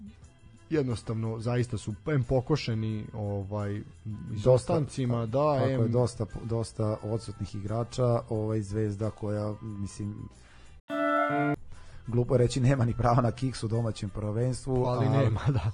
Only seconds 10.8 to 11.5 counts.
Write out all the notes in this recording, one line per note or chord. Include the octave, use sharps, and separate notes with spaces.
D4 E5
F5
D3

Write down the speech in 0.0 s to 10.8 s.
Jednostavno, zaista su em pokošeni ovaj, izostancima, da, kako em... je dosta, dosta odsutnih igrača, ovaj zvezda koja, mislim,